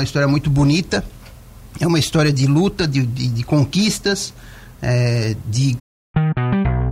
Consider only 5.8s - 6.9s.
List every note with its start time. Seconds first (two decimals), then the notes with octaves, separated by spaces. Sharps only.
6.16 D#3
6.37 B2
6.52 G3
6.64 B1